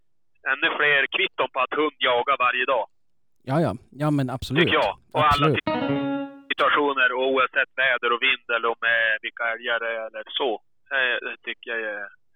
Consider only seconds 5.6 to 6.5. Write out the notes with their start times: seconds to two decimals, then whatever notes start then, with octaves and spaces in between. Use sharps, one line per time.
5.67 D#4
5.74 B3
5.82 C#4
5.89 C#3
5.96 C#4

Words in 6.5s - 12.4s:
situationer och oavsett väder och vind eller om eh, vilka älgar det är eller så. Eh, det tycker jag är,